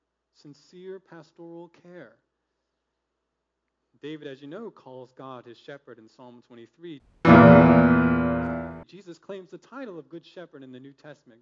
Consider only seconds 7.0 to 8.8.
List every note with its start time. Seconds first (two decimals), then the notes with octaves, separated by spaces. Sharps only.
7.25 E2 A#2 E3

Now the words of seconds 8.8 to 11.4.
Jesus claims the title of Good Shepherd in the New Testament.